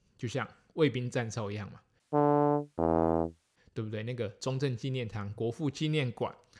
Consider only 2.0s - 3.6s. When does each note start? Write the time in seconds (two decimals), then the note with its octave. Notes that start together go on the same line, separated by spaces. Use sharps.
2.13 D3
2.78 E2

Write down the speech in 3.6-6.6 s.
对不对？那个中正纪念堂、国父纪念馆，